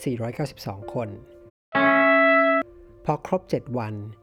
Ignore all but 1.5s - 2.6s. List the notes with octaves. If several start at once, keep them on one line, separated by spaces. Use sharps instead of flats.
C#4 E5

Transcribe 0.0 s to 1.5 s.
492 คน